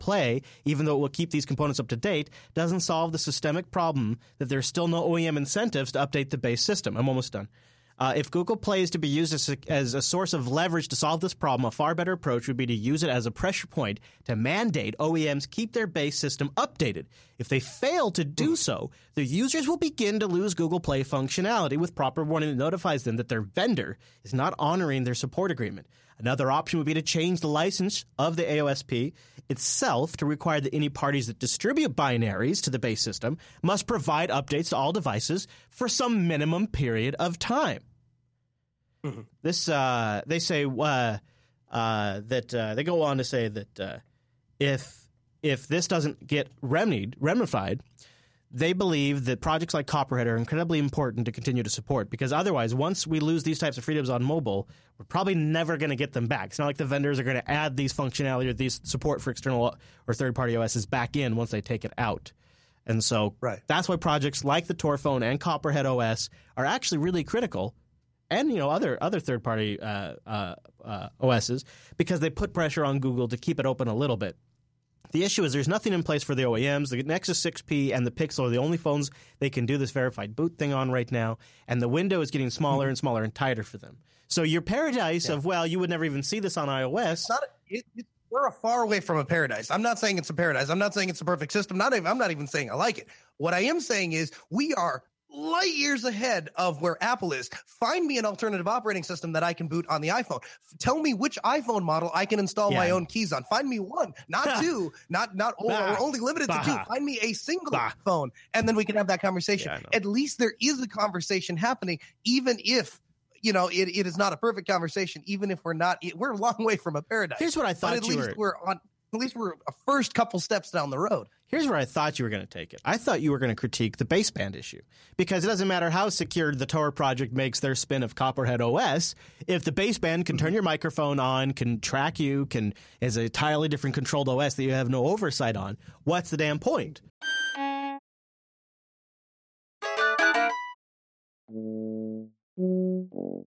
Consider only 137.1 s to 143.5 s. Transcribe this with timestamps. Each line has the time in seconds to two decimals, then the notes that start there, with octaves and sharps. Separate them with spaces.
137.23 G6
137.57 C#4
139.82 G#4 C#5 E5
139.97 A3 D5 G5 F#6
140.19 E4 G#4 A5 F#6
140.34 A#3 D4 E4 F#5
140.50 B5
141.50 A2
142.58 F#3
143.14 F#1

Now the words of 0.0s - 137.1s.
Play, even though it will keep these components up to date, doesn't solve the systemic problem that there's still no OEM incentives to update the base system. I'm almost done. Uh, if Google Play is to be used as a, as a source of leverage to solve this problem, a far better approach would be to use it as a pressure point to mandate OEMs keep their base system updated. If they fail to do so, the users will begin to lose Google Play functionality with proper warning that notifies them that their vendor is not honoring their support agreement. Another option would be to change the license of the AOSP itself to require that any parties that distribute binaries to the base system must provide updates to all devices for some minimum period of time. Mm-hmm. This uh, they say uh, uh, that uh, they go on to say that uh, if if this doesn't get remedied, ramified, they believe that projects like Copperhead are incredibly important to continue to support because otherwise, once we lose these types of freedoms on mobile, we're probably never going to get them back. It's not like the vendors are going to add these functionality or these support for external or third party OSs back in once they take it out. And so right. that's why projects like the Tor phone and Copperhead OS are actually really critical and you know other other third party uh, uh, uh, OSs because they put pressure on Google to keep it open a little bit. The issue is there's nothing in place for the OEMs. The Nexus 6P and the Pixel are the only phones they can do this verified boot thing on right now, and the window is getting smaller and smaller and tighter for them. So your paradise yeah. of well, you would never even see this on iOS. Not, it, it, we're a far away from a paradise. I'm not saying it's a paradise. I'm not saying it's a perfect system. Not even, I'm not even saying I like it. What I am saying is we are light years ahead of where Apple is. Find me an alternative operating system that I can boot on the iPhone. Tell me which iPhone model I can install yeah. my own keys on. Find me one, not two, not not bah. only limited bah. to two. Find me a single bah. phone, and then we can have that conversation. Yeah, At least there is a conversation happening, even if you know, it, it is not a perfect conversation, even if we're not, we're a long way from a paradise. Here's what I thought but at least were. we're on, at least we're a first couple steps down the road. Here's where I thought you were going to take it. I thought you were going to critique the baseband issue because it doesn't matter how secure the Tor project makes their spin of Copperhead OS. If the baseband can turn your microphone on, can track you, can is a entirely different controlled OS that you have no oversight on, what's the damn point?